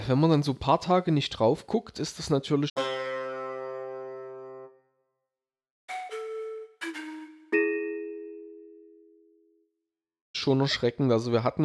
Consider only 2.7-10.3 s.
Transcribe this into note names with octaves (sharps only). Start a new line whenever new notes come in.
C3 C5
F#5
A4
E4
D#4
E4 G#4 A#6 D#7 E7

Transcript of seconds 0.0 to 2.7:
Wenn man dann so ein paar Tage nicht drauf guckt, ist das natürlich